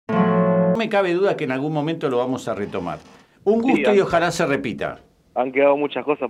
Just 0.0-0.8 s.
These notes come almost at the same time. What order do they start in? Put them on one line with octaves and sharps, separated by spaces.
A2 F3 F#3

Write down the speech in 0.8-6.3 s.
me cabe duda que en algún momento lo vamos a retomar. Un Sí, gusto y ojalá se repita. Han quedado muchas cosas